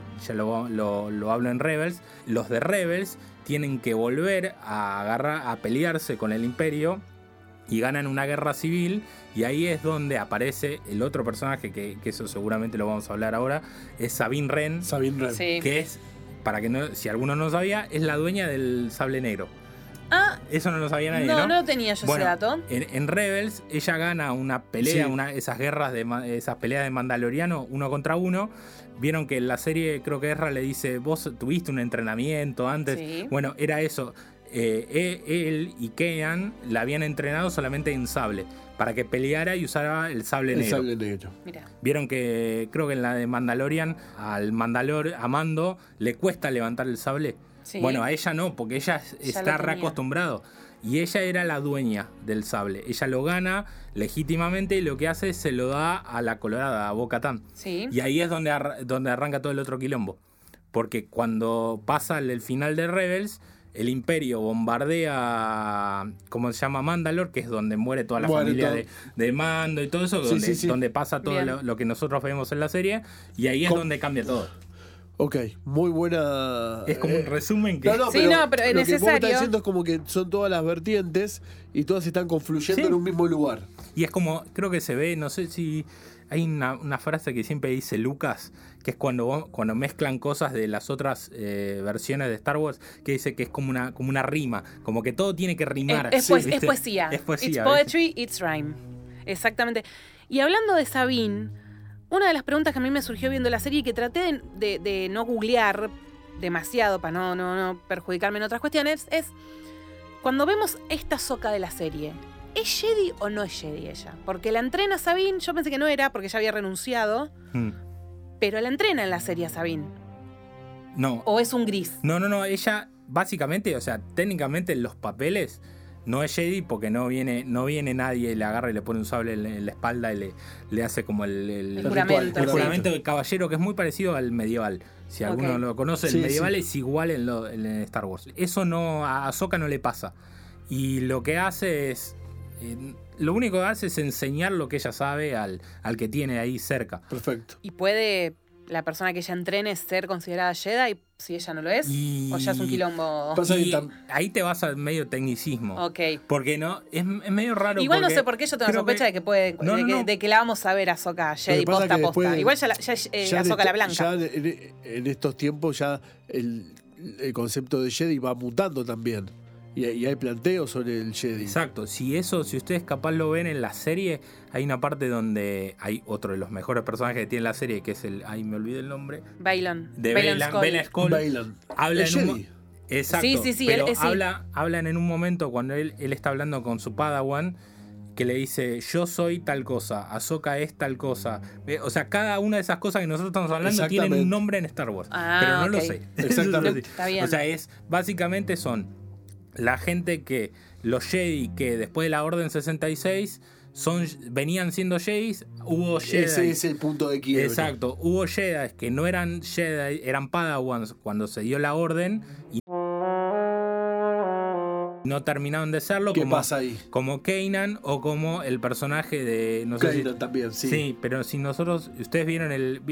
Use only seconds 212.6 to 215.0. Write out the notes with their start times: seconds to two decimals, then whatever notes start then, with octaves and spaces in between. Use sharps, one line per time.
212.69 F3
213.01 F#3
213.31 G#3
214.22 F#3
214.53 F3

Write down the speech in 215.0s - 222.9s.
no terminaron de serlo. ¿Qué como, pasa ahí? Como Kanan o como el personaje de. No sé si- Kanan también, sí. pero si nosotros. Ustedes vieron el.